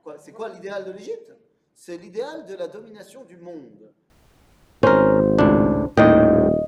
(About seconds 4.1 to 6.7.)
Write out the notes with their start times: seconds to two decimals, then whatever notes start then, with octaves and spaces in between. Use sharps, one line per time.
4.83 G#1 C#4 A#4 C5
5.39 C#2 A2 D4
5.97 D#1 D#2 A2 D#5 G5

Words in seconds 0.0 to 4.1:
Quoi, C'est quoi l'idéal de l'Égypte? C'est l'idéal de la domination du monde